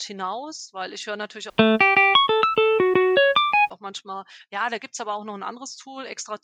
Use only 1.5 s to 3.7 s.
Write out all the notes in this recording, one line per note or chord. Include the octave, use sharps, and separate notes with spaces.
A3
G4
G4
C#6
A4
E6
A4
F#4
F#4
C#5
D6
G#5